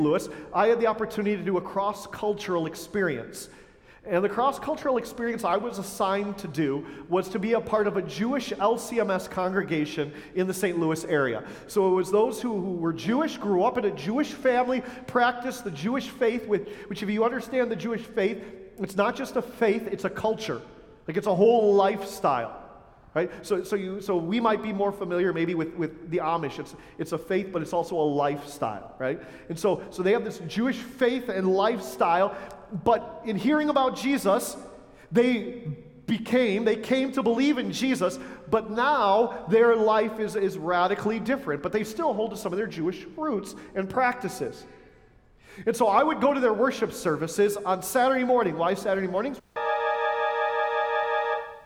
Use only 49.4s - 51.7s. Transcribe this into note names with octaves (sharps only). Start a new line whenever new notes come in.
A#4 D5 D#5 G#5 A5